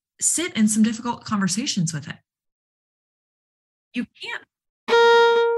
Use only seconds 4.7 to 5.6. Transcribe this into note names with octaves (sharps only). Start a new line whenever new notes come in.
A#4